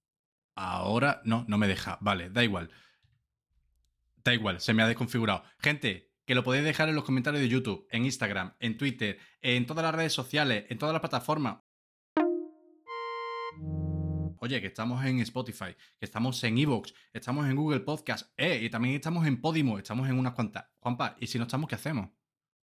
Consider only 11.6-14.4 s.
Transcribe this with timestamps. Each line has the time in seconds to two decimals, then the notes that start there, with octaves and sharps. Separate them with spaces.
12.17 D#4 F4
12.88 A#4 C6
13.53 F2 D#3